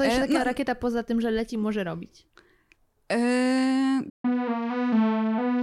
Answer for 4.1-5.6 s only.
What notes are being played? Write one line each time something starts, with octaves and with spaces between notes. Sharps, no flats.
B3
A#3
B3
A3
B3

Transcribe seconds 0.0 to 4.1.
jeszcze e, taka no, rakieta poza tym, że leci, może robić? E,